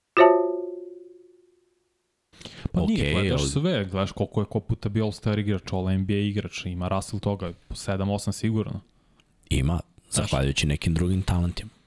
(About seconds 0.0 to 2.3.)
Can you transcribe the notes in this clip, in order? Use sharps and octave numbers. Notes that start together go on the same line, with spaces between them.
F4 F#4 C5 C#5 E5 A5